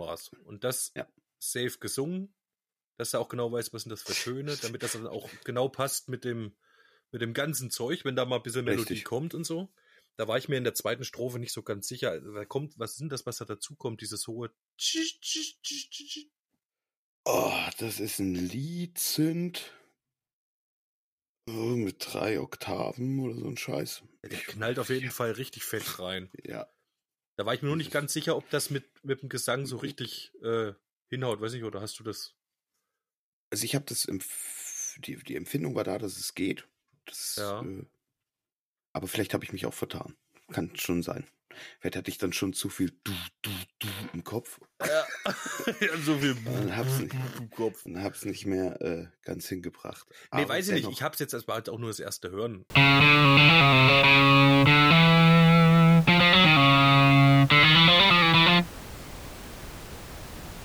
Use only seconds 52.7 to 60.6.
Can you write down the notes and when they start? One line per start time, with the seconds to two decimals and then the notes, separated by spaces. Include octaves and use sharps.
52.77 C#3
53.01 D3
53.25 C#3
53.37 D3
53.48 E3
53.61 C#3
53.72 C3
53.88 C#3
54.04 C#3
54.67 D3
54.90 E3
56.09 F3
56.20 F3
56.33 F#3
56.44 D#3
56.56 C#3
57.51 D3
57.63 D#3
57.75 E3
57.87 F3
58.00 G3
58.11 F3
58.22 E3
58.34 E3
58.46 F3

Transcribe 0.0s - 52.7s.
war's. Und das Ja. safe gesungen, dass er auch genau weiß, was sind das für Töne, damit das dann auch genau passt mit dem, mit dem ganzen Zeug, wenn da mal ein bisschen Melodie Richtig. kommt und so. Da war ich mir in der zweiten Strophe nicht so ganz sicher. Also, da kommt, was sind das, was da dazu kommt? Dieses hohe. Oh, das ist ein Lied-Synth oh, mit drei Oktaven oder so ein Scheiß. Der knallt auf jeden Fall richtig fett rein. Ja, Da war ich mir nur nicht ganz sicher, ob das mit, mit dem Gesang so richtig äh, hinhaut. Weiß nicht, oder hast du das? also ich habe das, die, die Empfindung war da, dass es geht. Das, Ja. äh, aber vielleicht habe ich mich auch vertan. Kann schon sein. Vielleicht hatte ich dann schon zu viel du, du, du im Kopf Ja, so viel Dann hab's nicht. Kopf. und hab's nicht mehr äh, ganz hingebracht. Nee, Aber weiß ich nicht. Ich hab's jetzt erstmal halt auch nur das erste Hören.